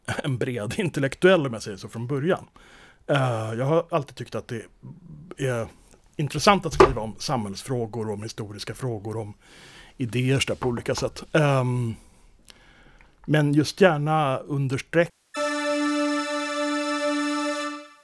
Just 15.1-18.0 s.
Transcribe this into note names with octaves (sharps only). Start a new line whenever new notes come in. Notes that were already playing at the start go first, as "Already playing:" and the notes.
D4 D5 E6 A6